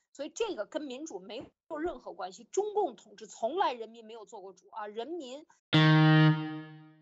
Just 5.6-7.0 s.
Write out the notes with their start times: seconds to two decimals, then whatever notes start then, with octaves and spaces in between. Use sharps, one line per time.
5.74 D#3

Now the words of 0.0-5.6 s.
所以这个跟民主没有任何关系。中共统治从来人民没有做过主啊，人民